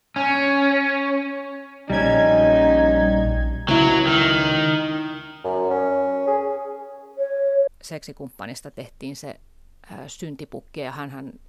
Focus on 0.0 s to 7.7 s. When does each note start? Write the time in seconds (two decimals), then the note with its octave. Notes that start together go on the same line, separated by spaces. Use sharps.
0.16 C#4
1.90 A#1 G3 C#4 D#4 G#6
3.68 C#2 F#3 E4
4.07 D#3
5.44 F#2
5.70 C#4
6.27 G#4
7.18 C#5